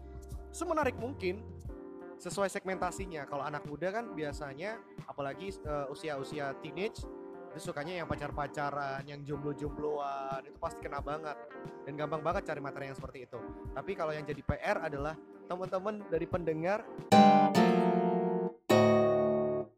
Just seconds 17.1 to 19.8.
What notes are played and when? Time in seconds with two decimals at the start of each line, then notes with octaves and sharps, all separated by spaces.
17.12 D3 G3 G#3 B4 G5
17.55 F3 F#3 A3 A#3 A#4
18.69 D2 A2 F#4 D#5